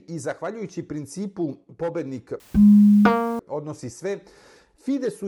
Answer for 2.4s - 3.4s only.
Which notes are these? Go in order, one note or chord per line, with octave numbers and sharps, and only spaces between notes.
G#3
A#3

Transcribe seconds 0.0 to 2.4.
i zahvaljujući principu pobednik